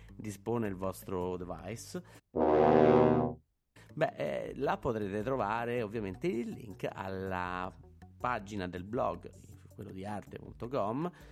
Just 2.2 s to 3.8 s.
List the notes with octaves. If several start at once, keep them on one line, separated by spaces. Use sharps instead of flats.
D#2 B2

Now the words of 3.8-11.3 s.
beh, eh, là potrete trovare ovviamente il link alla pagina del blog quello di arte.com